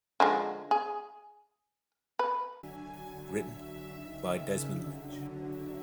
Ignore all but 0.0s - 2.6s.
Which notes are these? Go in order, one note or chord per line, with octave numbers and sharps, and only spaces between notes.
D3 F3 G#3
G#4
B4